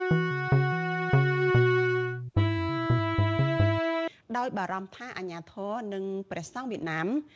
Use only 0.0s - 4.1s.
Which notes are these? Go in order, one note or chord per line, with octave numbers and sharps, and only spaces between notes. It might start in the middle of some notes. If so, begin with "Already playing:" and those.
Already playing: F#4
E3
C#3
C#3
E3
C#3
B2
G#2 E4
F#2
C#3
B2
B2
G#2
G#2
C#3
G#2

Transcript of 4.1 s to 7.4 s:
ដោយបារម្ភថាអាញាធរនិងព្រះសង្ឃវៀតណាម